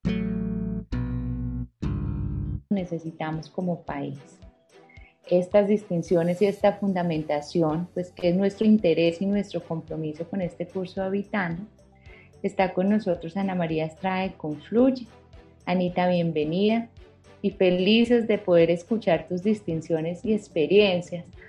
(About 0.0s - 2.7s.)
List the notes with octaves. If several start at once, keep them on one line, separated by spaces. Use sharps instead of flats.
A1 F#3 G#3 A3
A#1 B2
G#1 C#2 G2